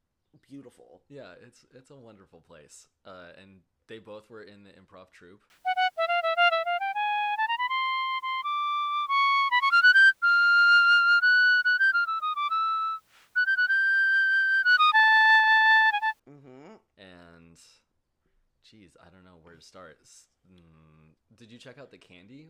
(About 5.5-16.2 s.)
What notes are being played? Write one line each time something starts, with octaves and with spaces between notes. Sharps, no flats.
F#5
F#5
E5
F5
E5
F5
E5
F5
G5
G#5
A5
A#5
B5
C6
C6
D6
C#6
B5
C#6
F6
F#6
G6
F6
F#6
F#6
G6
F6
E6
D#6
D6
E6
F#6
G6
F#6
G6
F#6
D#6
A5
G#5
A5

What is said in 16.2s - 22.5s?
hmm And, geez, I don't know where to start. Mm, did you check out the candy?